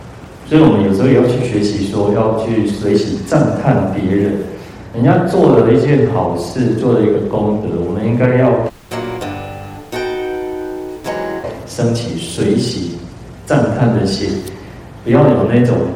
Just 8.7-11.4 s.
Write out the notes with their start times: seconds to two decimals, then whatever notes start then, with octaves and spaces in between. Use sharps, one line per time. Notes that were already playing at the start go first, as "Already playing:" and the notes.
8.91 G2 A#2 C#3 F#3 A#3
9.21 G2 D3
9.92 D#4 F#4 A4 B4 G5
11.04 C3 E3 F#3 G#3 C#4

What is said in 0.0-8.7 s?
所以我们有时候也要去学习，说要去随喜赞叹别人，人家做了一件好事，做了一个功德，我们应该要